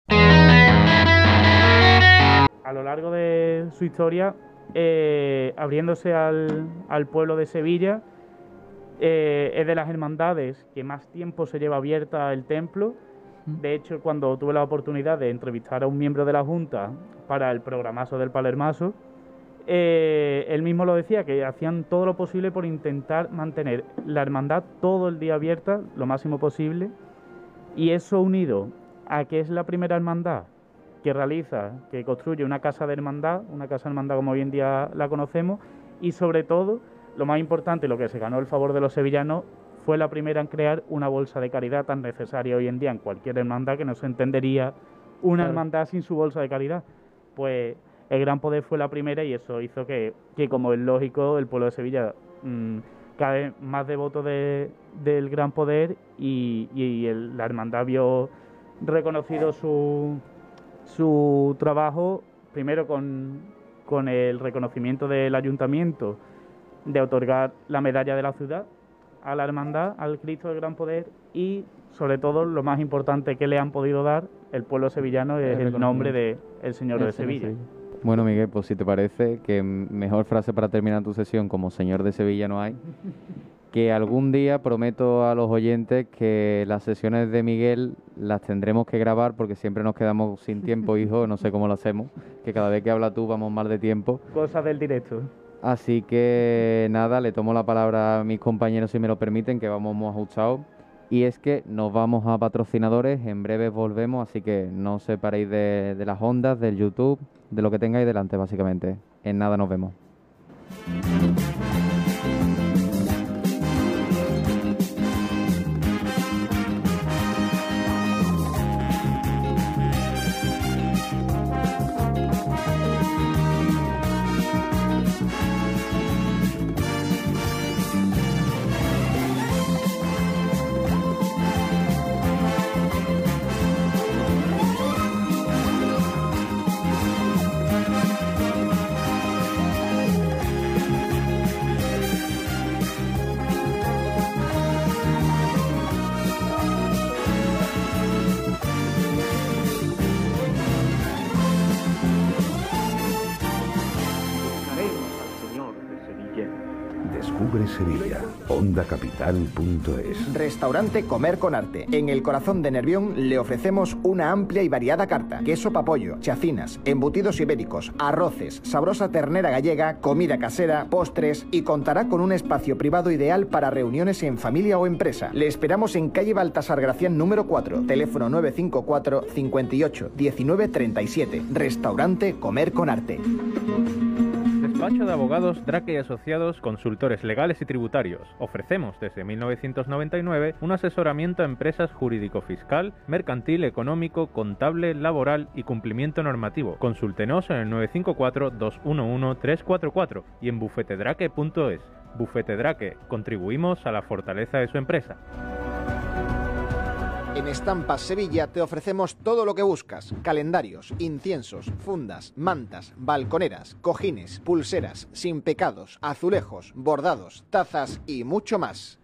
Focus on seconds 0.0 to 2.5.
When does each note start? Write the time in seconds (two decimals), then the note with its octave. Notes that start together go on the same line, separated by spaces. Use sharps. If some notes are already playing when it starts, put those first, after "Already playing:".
0.11 E2 G#3
0.30 D#4
0.49 B3
0.68 E2 G#2
0.87 E4
0.96 F#2
1.06 E4
1.25 G#2
1.44 E4
1.63 A#3
1.81 F#4
2.00 F#4
2.20 C#3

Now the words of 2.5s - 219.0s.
a lo largo de su historia eh, abriéndose al, al, pueblo de Sevilla. Eh, es de las hermandades que más tiempo se lleva abierta el templo. De hecho, cuando tuve la oportunidad de entrevistar a un miembro de la Junta para el programazo del Palermaso, eh, él mismo lo decía, que hacían todo lo posible por intentar mantener la hermandad todo el día abierta, lo máximo posible, y eso unido a que es la primera hermandad que realiza, que construye una casa de hermandad, una casa de hermandad como hoy en día la conocemos, y sobre todo, lo más importante, lo que se ganó el favor de los sevillanos, fue la primera en crear una bolsa de caridad tan necesaria hoy en día en cualquier hermandad que no se entendería una hermandad sin su bolsa de caridad. Pues el Gran Poder fue la primera y eso hizo que, como es lógico, el pueblo de Sevilla mm, cada vez más devoto de, del Gran Poder y, la hermandad vio reconocido su, su trabajo, primero con, con el reconocimiento del ayuntamiento de otorgar la medalla de la ciudad a la hermandad, al Cristo del Gran Poder y sobre todo lo más importante que le han podido dar el pueblo sevillano es el, nombre de el Señor de Sevilla. Bueno, Miguel, pues si te parece que mejor frase para terminar tu sesión como señor de Sevilla no hay, que algún día prometo a los oyentes que las sesiones de Miguel las tendremos que grabar porque siempre nos quedamos sin tiempo, hijo, no sé cómo lo hacemos, que cada vez que habla tú vamos mal de tiempo. Cosas del directo. Así que nada, le tomo la palabra a mis compañeros si me lo permiten, que vamos muy ajustados. Y es que nos vamos a patrocinadores, en breve volvemos, así que no os separéis de, de las ondas, del YouTube, de lo que tengáis delante, básicamente. En nada nos vemos. Restaurante Comer con Arte. En el corazón de Nervión le ofrecemos una amplia y variada carta. Queso papollo, chacinas, embutidos ibéricos, arroces, sabrosa ternera gallega, comida casera, postres y contará con un espacio privado ideal para reuniones en familia o empresa. Le esperamos en calle Baltasar Gracián número 4, teléfono 954 58 19 37. Restaurante Comer con Arte. Despacho de abogados Drake y Asociados, consultores legales y tributarios. Ofrecemos desde 1999 un asesoramiento a empresas jurídico-fiscal, mercantil, económico, contable, laboral y cumplimiento normativo. Consúltenos en el 954-211-344 y en bufetedrake.es. Bufete Drake, contribuimos a la fortaleza de su empresa. En Estampas Sevilla te ofrecemos todo lo que buscas. Calendarios, inciensos, fundas, mantas, balconeras, cojines, pulseras, sin pecados, azulejos, bordados, tazas y mucho más.